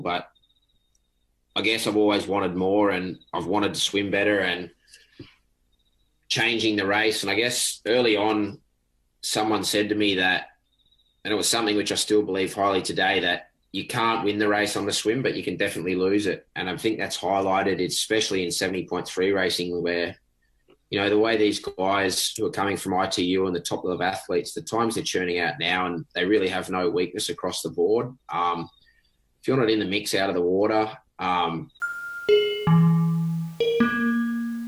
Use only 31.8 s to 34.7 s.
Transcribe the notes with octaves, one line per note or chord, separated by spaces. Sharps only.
F6
G#4
E3
A#4
A#3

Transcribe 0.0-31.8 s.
But I guess I've always wanted more, and I've wanted to swim better, and changing the race. And I guess early on, someone said to me that, and it was something which I still believe highly today that you can't win the race on the swim, but you can definitely lose it. And I think that's highlighted, especially in 70.3 racing, where, you know, the way these guys who are coming from ITU and the top level athletes, the times they're churning out now, and they really have no weakness across the board. Um, if you're not in the mix out of the water um,